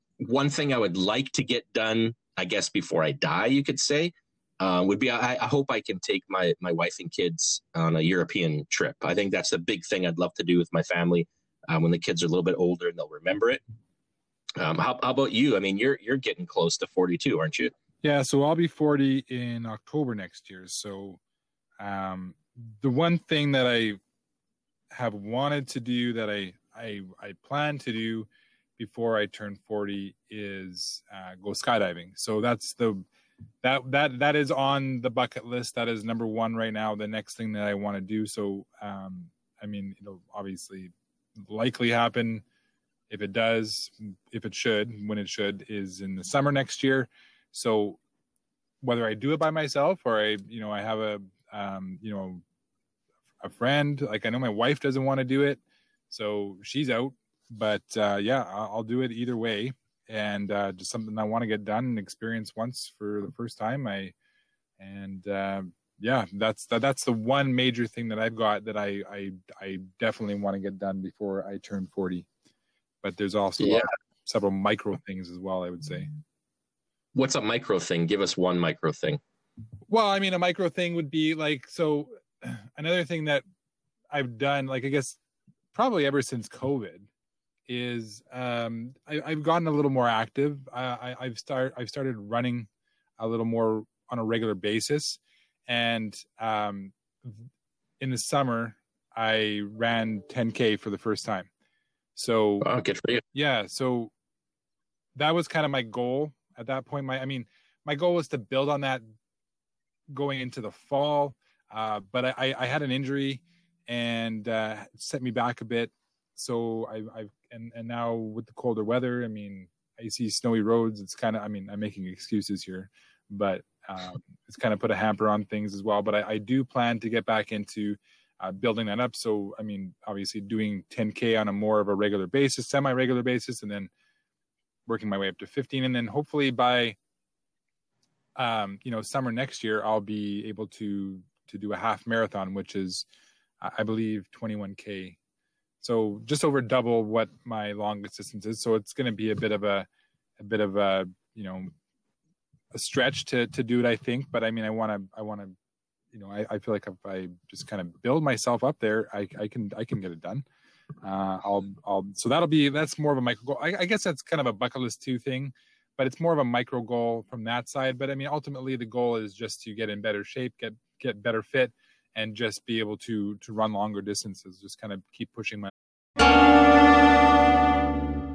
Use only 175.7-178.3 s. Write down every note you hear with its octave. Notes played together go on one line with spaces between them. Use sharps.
D2 A#3 B3 C#4 D4